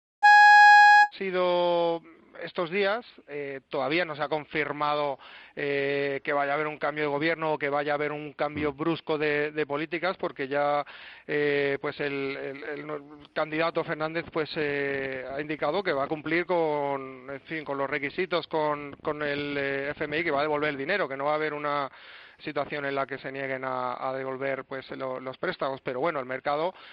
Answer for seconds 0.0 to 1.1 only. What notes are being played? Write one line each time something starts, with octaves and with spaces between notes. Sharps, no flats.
G#5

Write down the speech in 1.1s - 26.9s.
sido estos días eh, todavía no se ha confirmado eh, que vaya a haber un cambio de gobierno o que vaya a haber un cambio brusco de, políticas porque ya eh, pues el, candidato Fernández pues ha indicado que va a cumplir con en fin con los requisitos con, con el FMI que va a devolver el dinero que no va a haber una situación en la que se nieguen a, devolver pues los préstamos, pero bueno, el mercado